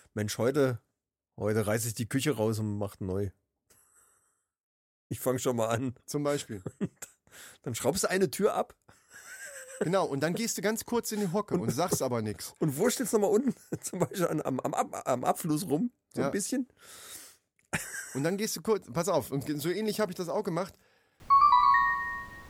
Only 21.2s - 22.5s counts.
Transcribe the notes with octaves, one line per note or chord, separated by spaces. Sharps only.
C#6
D6
B5
C#6
A#6